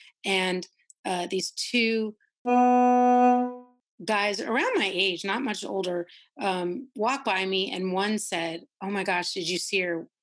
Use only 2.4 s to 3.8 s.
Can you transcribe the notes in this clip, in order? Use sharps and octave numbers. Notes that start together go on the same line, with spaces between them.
B3